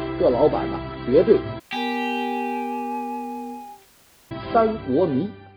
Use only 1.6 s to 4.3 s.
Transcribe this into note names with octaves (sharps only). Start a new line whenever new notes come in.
B3 G4 A#4 G#5